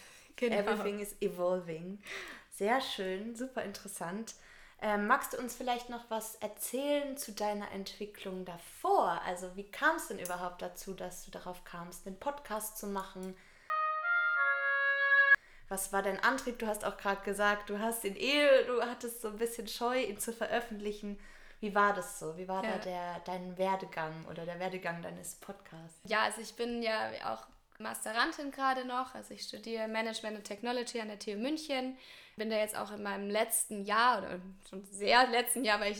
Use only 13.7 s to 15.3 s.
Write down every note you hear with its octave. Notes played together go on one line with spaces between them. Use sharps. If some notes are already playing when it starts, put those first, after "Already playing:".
Already playing: D#5
F5
C#5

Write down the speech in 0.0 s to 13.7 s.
genau. Everything is evolving. Sehr schön, super interessant. Ähm, magst du uns vielleicht noch was erzählen zu deiner Entwicklung davor? Also wie kam es denn überhaupt dazu, dass du darauf kamst, den Podcast zu machen?